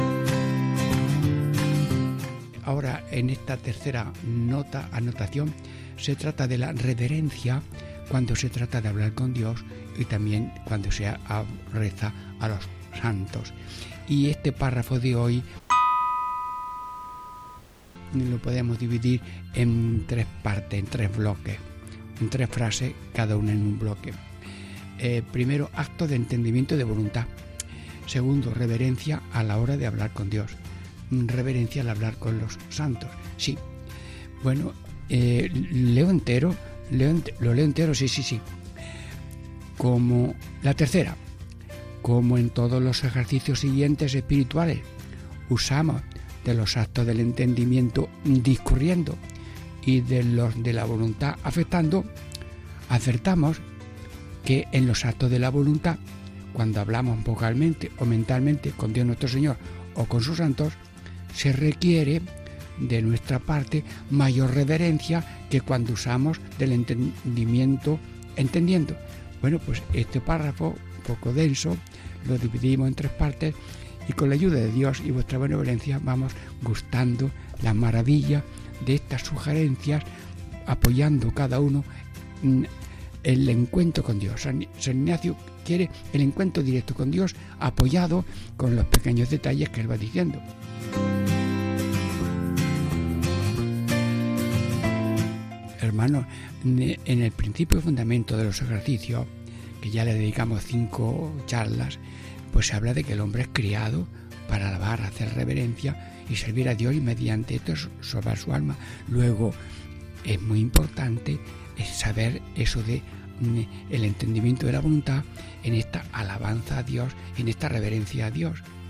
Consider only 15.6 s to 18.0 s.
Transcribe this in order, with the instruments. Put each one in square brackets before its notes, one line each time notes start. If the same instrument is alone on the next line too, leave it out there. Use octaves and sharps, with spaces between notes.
[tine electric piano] B5 D#6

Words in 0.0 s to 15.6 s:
Ahora, en esta tercera nota, anotación, se trata de la reverencia cuando se trata de hablar con Dios y también cuando se reza a los santos. Y este párrafo de hoy